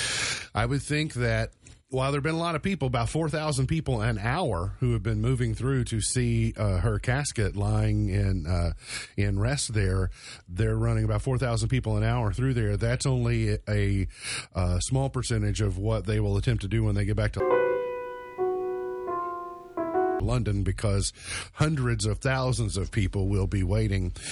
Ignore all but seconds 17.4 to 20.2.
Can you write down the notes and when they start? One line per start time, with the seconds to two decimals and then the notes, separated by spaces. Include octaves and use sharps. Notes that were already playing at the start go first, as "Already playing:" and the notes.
Already playing: F#4 G4 C5
17.51 B4
18.38 F#4
19.07 F4
19.77 E4
19.94 F#4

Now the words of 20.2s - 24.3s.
London because hundreds of thousands of people will be waiting